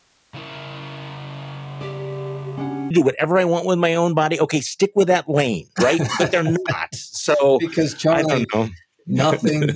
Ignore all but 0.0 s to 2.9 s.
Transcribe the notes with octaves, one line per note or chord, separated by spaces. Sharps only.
C#3 E4 A#4
G4 D5
C#4 D4 F#5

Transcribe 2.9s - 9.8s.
do whatever I want with my own body, okay, stick with that lane, right? but they're not. So because Charlie, nothing